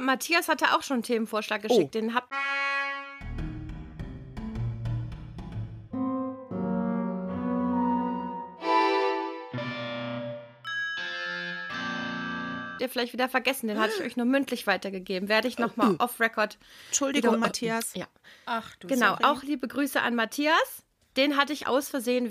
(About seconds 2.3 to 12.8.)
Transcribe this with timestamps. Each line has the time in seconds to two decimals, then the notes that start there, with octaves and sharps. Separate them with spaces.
2.32 C#4
3.21 D#1
3.38 D#3
3.69 D#2
3.99 C3
4.37 A3
4.55 A#2
4.85 D#3
5.12 D#3
5.38 E3
5.52 A2
5.93 B3 C4 C5
6.51 D#2 F#3 G3 A#3
7.26 F2 B3 C#5
7.72 A#5
8.61 E4 G4 A4 B4
9.54 B2 D5
10.65 E6 G#6
10.98 F3
11.70 F2 A#2 D6 E6 G6